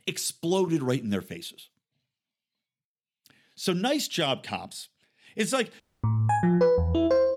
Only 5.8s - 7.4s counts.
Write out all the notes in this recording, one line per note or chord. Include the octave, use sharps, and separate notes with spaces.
A2
G#5
F3
B4
E2
E4
C5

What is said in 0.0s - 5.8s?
exploded right in their faces. So nice job, cops. It's like